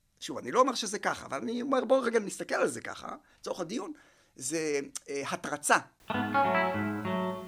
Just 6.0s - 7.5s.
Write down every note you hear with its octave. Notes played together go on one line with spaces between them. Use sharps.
A3
G#2 B3
C#4
F#3 A3
E4
G#2
F#3 A3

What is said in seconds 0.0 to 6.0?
שוב, אני לא אומר שזה ככה, אבל אני אומר, בואו רגע נסתכל על זה ככה, לצורך הדיון, זה אה, התרצה,